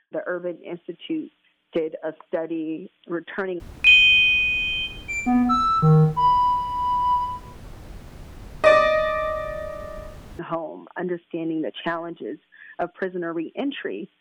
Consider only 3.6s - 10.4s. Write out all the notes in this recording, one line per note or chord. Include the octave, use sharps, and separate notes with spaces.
D#7 G7
D7
B3
E6
D#3
B5
D5 D#5